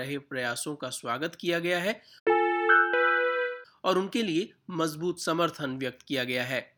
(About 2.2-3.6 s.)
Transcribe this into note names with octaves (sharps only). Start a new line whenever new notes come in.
F4 A4 G#5
E6 F#6 G6
B4